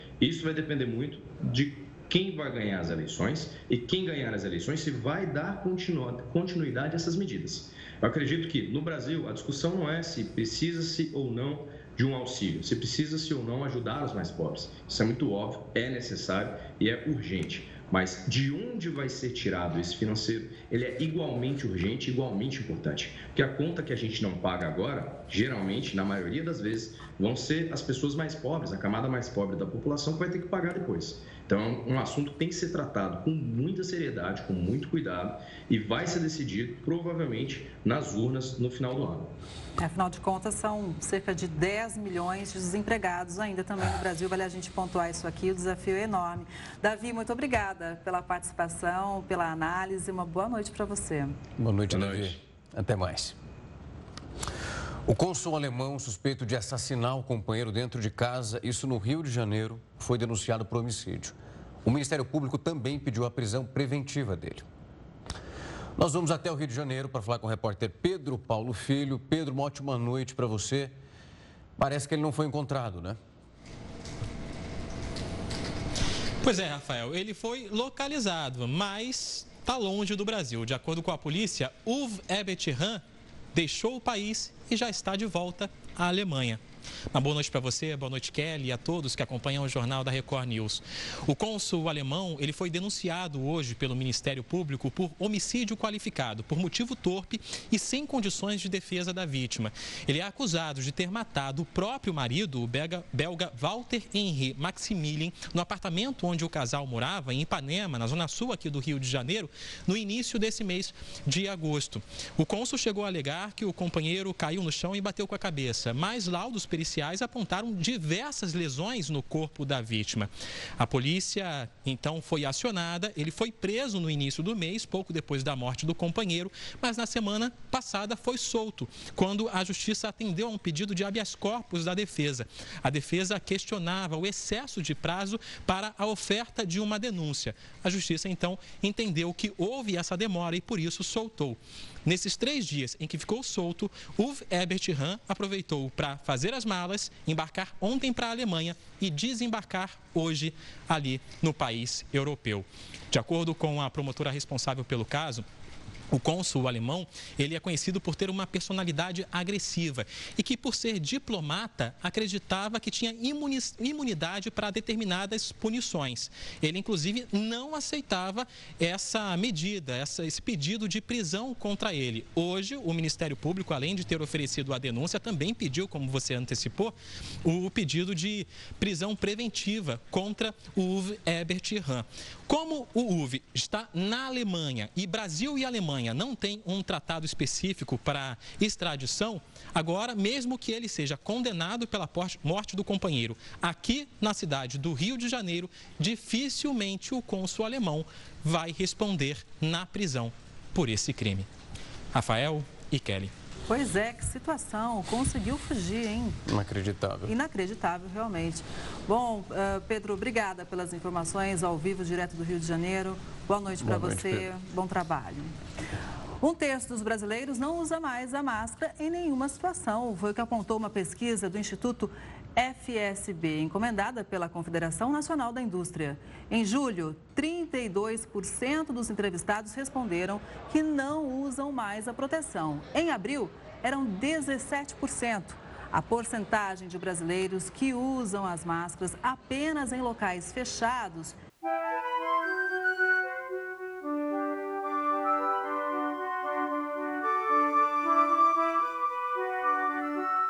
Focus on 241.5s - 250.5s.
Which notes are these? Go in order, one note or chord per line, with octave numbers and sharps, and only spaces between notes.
E4 G5
A5
B4
B5
E4
C6
F#4 G6
F#4
F#6
F#4
C5
F#4
F#4
D4
G4
D4
D4 D6
G4
E6
B4
B5
D4 C6
F#4
F#4
D4
D4
F#4
A4 D6
D4
D4
E4
E4
E4
B4
B4
F#4
D4 D6
D4
E6
F#4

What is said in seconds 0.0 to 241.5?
Isso vai depender muito de quem vai ganhar as eleições e quem ganhar as eleições se vai dar continuidade a essas medidas. Eu acredito que no Brasil a discussão não é se precisa-se ou não de um auxílio, se precisa-se ou não ajudar os mais pobres. Isso é muito óbvio, é necessário e é urgente. Mas de onde vai ser tirado esse financeiro, ele é igualmente urgente, igualmente importante. Porque a conta que a gente não paga agora, geralmente, na maioria das vezes, vão ser as pessoas mais pobres, a camada mais pobre da população que vai ter que pagar depois. Então, é um assunto que tem que ser tratado com muita seriedade, com muito cuidado e vai ser decidido provavelmente nas urnas no final do ano. Afinal de contas, são cerca de 10 milhões de desempregados ainda também no Brasil. Vale a gente pontuar isso aqui, o desafio é enorme. Davi, muito obrigada pela participação, pela análise. Uma boa noite para você. Boa noite, boa Davi. Noite. Até mais. O cônsul alemão suspeito de assassinar o companheiro dentro de casa, isso no Rio de Janeiro, foi denunciado por homicídio. O Ministério Público também pediu a prisão preventiva dele. Nós vamos até o Rio de Janeiro para falar com o repórter Pedro Paulo Filho. Pedro, uma ótima noite para você. Parece que ele não foi encontrado, né? Pois é, Rafael, ele foi localizado, mas está longe do Brasil. De acordo com a polícia, Uwe Ebert-Han deixou o país e já está de volta à Alemanha. Uma boa noite para você, boa noite Kelly e a todos que acompanham o jornal da Record News. O cônsul alemão ele foi denunciado hoje pelo Ministério Público por homicídio qualificado, por motivo torpe e sem condições de defesa da vítima. Ele é acusado de ter matado o próprio marido, o belga, belga Walter Henry Maximilian, no apartamento onde o casal morava, em Ipanema, na zona sul aqui do Rio de Janeiro, no início desse mês de agosto. O cônsul chegou a alegar que o companheiro caiu no chão e bateu com a cabeça, mas laudos apontaram diversas lesões no corpo da vítima. A polícia então foi acionada, ele foi preso no início do mês, pouco depois da morte do companheiro, mas na semana passada foi solto, quando a justiça atendeu a um pedido de habeas corpus da defesa. A defesa questionava o excesso de prazo para a oferta de uma denúncia. A justiça então entendeu que houve essa demora e por isso soltou. Nesses três dias em que ficou solto, Uwe Ebert Hahn aproveitou para fazer as malas, embarcar ontem para a Alemanha e desembarcar hoje ali no país europeu. De acordo com a promotora responsável pelo caso, o cônsul alemão, ele é conhecido por ter uma personalidade agressiva e que, por ser diplomata, acreditava que tinha imunidade para determinadas punições. Ele, inclusive, não aceitava essa medida, essa, esse pedido de prisão contra ele. Hoje, o Ministério Público, além de ter oferecido a denúncia, também pediu, como você antecipou, o pedido de prisão preventiva contra o Uwe Ebert Hahn. Como o UV está na Alemanha e Brasil e Alemanha não têm um tratado específico para extradição, agora, mesmo que ele seja condenado pela morte do companheiro aqui na cidade do Rio de Janeiro, dificilmente o cônsul alemão vai responder na prisão por esse crime. Rafael e Kelly. Pois é, que situação. Conseguiu fugir, hein? Inacreditável. Inacreditável, realmente. Bom, uh, Pedro, obrigada pelas informações ao vivo, direto do Rio de Janeiro. Boa noite para você. Pedro. Bom trabalho. Um terço dos brasileiros não usa mais a máscara em nenhuma situação. Foi o que apontou uma pesquisa do Instituto FSB, encomendada pela Confederação Nacional da Indústria. Em julho, 32% dos entrevistados responderam que não usam mais a proteção. Em abril, eram 17%. A porcentagem de brasileiros que usam as máscaras apenas em locais fechados